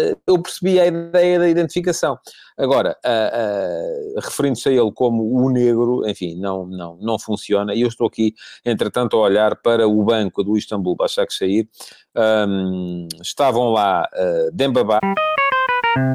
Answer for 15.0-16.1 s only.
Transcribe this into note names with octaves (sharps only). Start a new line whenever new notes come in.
G3
D#5
C#5
C5
B4
A#4
C3